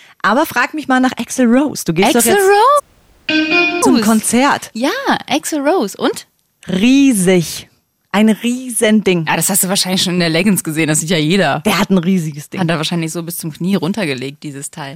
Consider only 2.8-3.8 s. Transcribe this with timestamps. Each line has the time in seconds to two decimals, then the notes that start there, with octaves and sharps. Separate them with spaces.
3.30 D#4
3.52 F4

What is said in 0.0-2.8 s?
Aber frag mich mal nach Axel Rose. Du gehst Axl doch jetzt Rose.